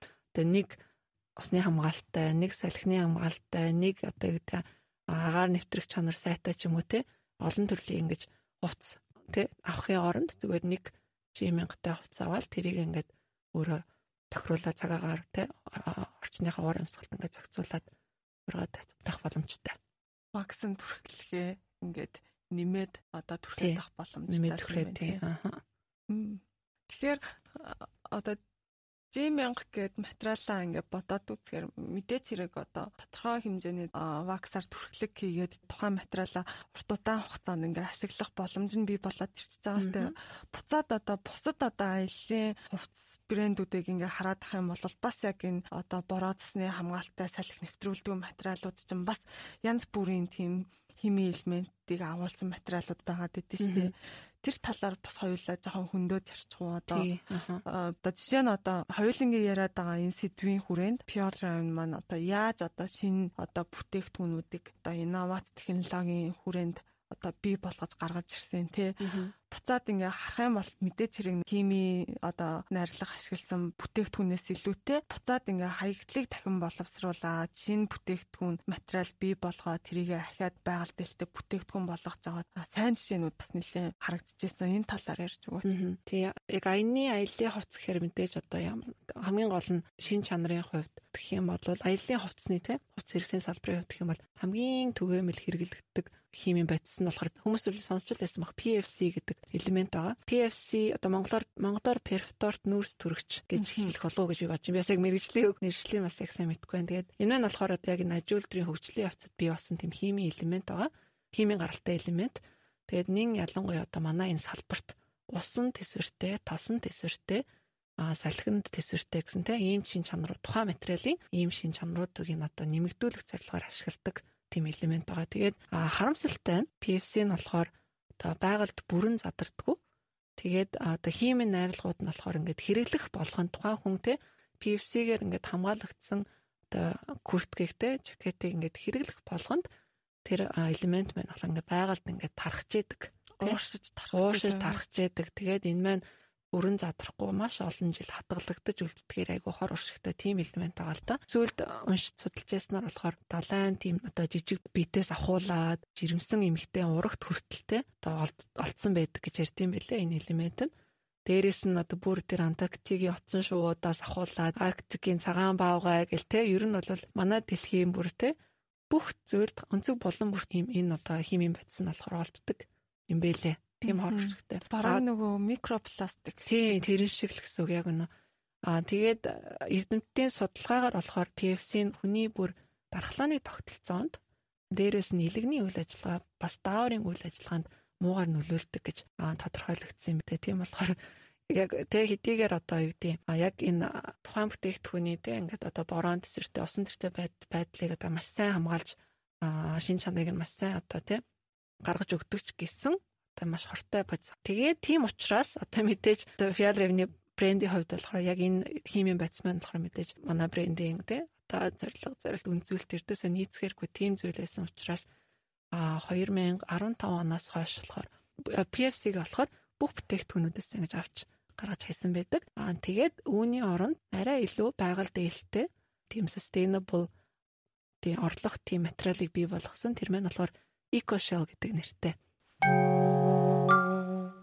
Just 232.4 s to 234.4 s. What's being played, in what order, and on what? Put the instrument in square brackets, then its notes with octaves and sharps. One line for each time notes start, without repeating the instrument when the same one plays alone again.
[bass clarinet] C#3 [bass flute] F#3 [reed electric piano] G5 [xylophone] G6 C#7
[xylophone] D6 F6